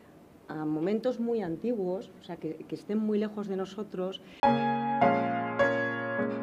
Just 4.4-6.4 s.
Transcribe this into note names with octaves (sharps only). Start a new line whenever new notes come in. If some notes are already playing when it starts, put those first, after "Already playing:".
C#3 A#3 C#4 G#5
A#2 F3 G#3 C#4 F5
A#2 A#3 C#4 C#5
A#2 G#3 C#4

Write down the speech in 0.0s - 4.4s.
a momentos muy antiguos, o sea, que, estén muy lejos de nosotros,